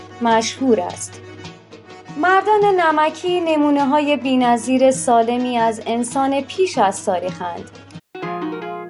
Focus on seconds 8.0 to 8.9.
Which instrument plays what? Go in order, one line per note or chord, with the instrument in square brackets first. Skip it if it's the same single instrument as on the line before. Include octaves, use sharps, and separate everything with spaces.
[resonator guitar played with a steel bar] F#4
A#2 F3 G#3 F4 G#4
D#4 F#4
A#4
F4 G#4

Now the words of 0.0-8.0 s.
مشهور است. مردان نمکی نمونه های بینظیر سالمی از انسان پیش از تاریخند